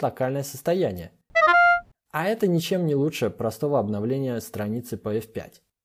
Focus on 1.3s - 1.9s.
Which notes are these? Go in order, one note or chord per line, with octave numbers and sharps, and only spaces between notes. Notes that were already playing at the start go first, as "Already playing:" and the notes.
E5
D#5
F4
F5